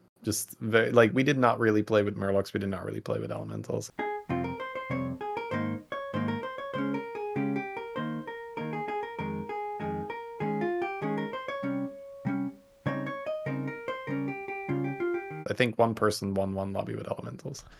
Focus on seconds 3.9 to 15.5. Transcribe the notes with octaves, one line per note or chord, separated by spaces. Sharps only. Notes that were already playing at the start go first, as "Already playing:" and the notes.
G#4
F2 C3 G3 C4 F4
A#4
C5
C5
F2 C3 G3 C4 C#5
G#4
A#4
G#2 D#3 A#3 D#4 C5
C#5
G#2 D#3 A#3 D#4 C5
A#4
C5
C#5
C#3 G#3 C#4 C5
A#4
G#4
C#3 G#3 C#4 G4
G4
A#4
D#3 A#3 D#4 C5
A#4
D#3 A#3 D#4 A#4
G#4
G#4
A#4
F2 D#3 G#3 A#4
G#4
F2 D#3 G#3 G#4
A#4
D#3 G#3 C#4 G#4
F4
G4
D#3 G#3 C#4 G#4
A#4
C5
C#5
C3 G3 C#4
C3 G3 C#4
C#3 G3 C4 D#4 C#5
C#5
D#5
C#3 G3 C4 D#4 A#4
A#4
C5
C#3 G3 C#4 A#4
G4
G4
C#3 G3 C#4 F4
G4
F4
G4
D#3